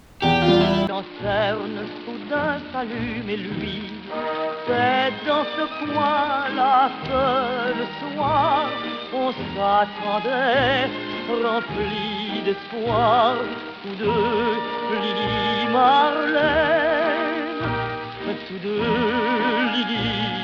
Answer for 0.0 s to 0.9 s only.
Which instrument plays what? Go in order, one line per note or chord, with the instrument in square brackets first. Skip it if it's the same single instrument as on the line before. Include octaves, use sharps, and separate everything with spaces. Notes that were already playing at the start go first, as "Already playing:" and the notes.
[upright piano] E2 [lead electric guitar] G4
[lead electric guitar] F4
[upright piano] G3
[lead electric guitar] E4